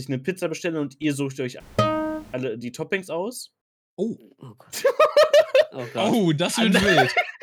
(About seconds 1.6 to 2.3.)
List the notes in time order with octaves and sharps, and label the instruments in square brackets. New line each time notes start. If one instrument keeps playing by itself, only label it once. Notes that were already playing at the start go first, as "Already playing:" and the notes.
[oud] D#4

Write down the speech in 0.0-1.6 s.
ich eine Pizza bestelle und ihr sucht euch